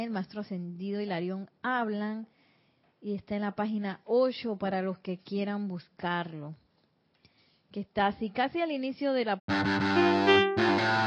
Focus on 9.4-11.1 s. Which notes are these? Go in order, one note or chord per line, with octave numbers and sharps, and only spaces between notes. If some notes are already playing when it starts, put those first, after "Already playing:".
G2
G2
G2
F4
G4
A2 F4
G2
A2